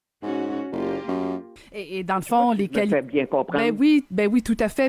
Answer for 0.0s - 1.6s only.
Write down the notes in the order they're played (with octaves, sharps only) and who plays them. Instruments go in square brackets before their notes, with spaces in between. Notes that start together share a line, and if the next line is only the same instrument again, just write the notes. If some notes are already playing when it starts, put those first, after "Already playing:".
[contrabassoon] G#2 [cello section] C#4 F#4
[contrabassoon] F#1 [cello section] A#3 F4 G4
[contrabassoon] F#2